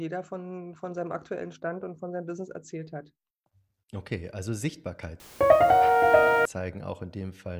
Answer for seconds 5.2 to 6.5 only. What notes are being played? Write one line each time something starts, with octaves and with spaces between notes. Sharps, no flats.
C#5
D#5
F5
A#4 F#5
F5
D#5